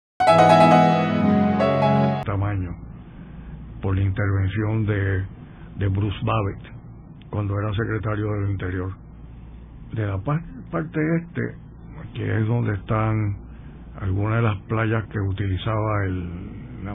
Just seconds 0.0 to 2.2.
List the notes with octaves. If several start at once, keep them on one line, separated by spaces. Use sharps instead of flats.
F#5
G#2 E3 B3 E5 G#5
D#5 F#5
E5 G#5
E5 G#5
D#5 F#5
F#2 C#3 G#3
C#5 E5
E5 G#5